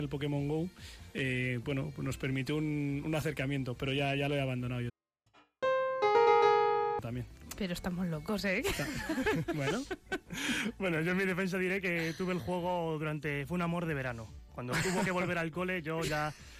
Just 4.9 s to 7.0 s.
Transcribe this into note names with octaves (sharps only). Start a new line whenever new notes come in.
C5
G#4
A#4
G#4
G#4